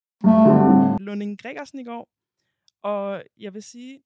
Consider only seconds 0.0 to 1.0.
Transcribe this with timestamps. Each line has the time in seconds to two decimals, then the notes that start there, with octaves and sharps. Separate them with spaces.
0.23 G2 A3
0.45 D3 G3 C4
0.67 A2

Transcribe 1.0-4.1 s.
Lunding Gregersen i går, og jeg vil sige,